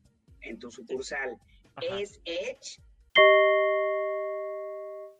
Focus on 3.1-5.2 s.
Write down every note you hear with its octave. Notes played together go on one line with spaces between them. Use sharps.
G4 D#5 C#6 A#6 C7 G7